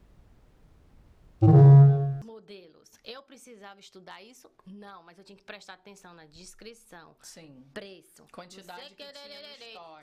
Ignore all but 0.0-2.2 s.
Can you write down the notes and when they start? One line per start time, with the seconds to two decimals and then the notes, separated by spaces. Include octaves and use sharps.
1.42 A2
1.47 D#3
1.52 C#3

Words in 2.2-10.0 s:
modelos. Eu precisava estudar isso? Não, mas eu tinha que prestar atenção na descrição. Sim. Preço. Quantidade sei que tinha.